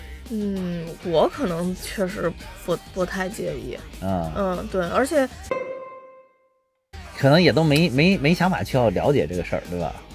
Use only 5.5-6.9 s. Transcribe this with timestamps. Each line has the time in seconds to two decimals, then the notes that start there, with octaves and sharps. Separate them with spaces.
5.51 C5